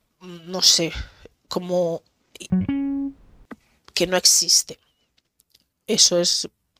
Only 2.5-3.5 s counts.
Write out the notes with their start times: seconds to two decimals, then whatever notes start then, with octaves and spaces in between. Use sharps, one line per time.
2.52 F#3
2.60 G2
2.69 C#4